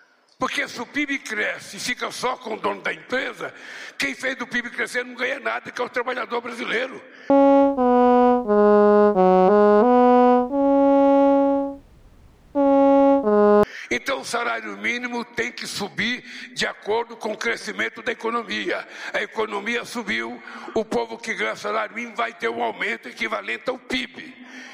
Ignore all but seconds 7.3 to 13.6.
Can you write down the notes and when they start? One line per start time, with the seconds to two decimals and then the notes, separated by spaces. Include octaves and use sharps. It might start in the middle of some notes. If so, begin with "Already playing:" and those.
Already playing: C#4
7.78 B3
8.47 G#3
9.15 F#3
9.49 G#3
9.83 B3
10.52 C#4
12.56 C#4
13.24 G#3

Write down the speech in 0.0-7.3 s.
Porque se o PIB cresce e fica só com o dono da empresa, quem fez o PIB crescer não ganha nada, que é o trabalhador brasileiro.